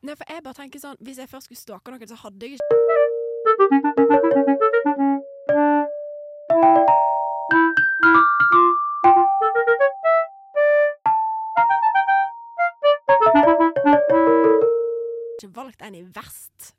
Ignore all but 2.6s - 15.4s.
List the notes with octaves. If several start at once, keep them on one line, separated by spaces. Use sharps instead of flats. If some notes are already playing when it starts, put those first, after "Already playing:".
Already playing: D5
A#4
E5
D5
A4
G4
C#4
D4
C#4 A#4
D4
C#5
E4
C#4 C#5
C#4
A4
A#4
D4
C#4
D4 D5
E4 E5
G5
D5
A#5
E4 G6
G6
E4 F6
D6
F6
F4 D6
F4 G5
F4
A4
A#4
A#4
C#5
E5
D5
A5
F5 A#5
G5
A5
G5
G5
F5
D5
C#5 A#5
A4
E5
D4
E4 D5
E4
C#5
D4
D5
E4 C#5
A#4
A4
A#4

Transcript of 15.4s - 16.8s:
ikke valgt en i vest.